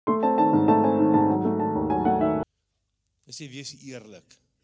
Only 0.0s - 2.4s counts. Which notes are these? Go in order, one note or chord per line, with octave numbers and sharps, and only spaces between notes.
A3 C6
C4 A5
D#3 A5
G#2
A3 A5
C4 G#5
D#3
G#2 A5
F#3
A3
D#3 A5
D#2
F#3 G#5
A3 F#5
D#3 E5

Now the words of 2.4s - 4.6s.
Hy sê wees eerlik